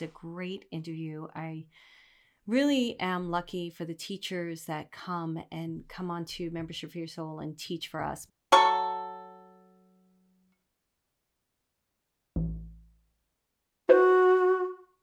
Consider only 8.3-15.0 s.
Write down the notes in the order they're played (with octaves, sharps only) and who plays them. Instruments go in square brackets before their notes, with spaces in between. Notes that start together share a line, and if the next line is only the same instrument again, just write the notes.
[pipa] F#3 A4 C#6
[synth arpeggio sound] A1
[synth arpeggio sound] E4 B4 C5 [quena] F#4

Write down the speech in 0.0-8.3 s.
a great interview. I really am lucky for the teachers that come and come onto Membership for Your Soul and teach for us.